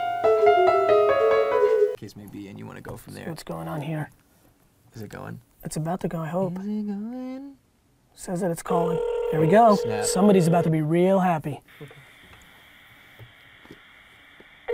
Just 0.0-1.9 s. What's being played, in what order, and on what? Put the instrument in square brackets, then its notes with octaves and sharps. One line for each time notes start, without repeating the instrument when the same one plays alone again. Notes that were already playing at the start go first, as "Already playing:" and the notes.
Already playing: [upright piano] F5 F#5
[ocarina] A4 [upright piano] E5
[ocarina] G#4
[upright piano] F5
[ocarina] F#4
[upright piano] E5
[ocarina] G4
[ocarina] G#4 [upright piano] D#5
[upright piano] C#5
[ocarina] A4
[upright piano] C#5
[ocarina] A4 [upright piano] B4
[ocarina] G#4
A4
G#4